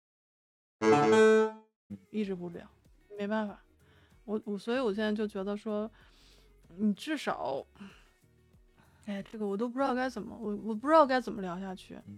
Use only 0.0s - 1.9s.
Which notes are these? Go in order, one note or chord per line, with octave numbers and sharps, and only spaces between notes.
A2
D3
A2
A3